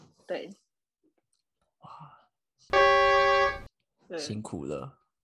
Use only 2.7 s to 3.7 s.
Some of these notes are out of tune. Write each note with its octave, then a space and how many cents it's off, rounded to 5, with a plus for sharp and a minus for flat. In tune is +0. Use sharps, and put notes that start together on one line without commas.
G4 +15 C#5 +0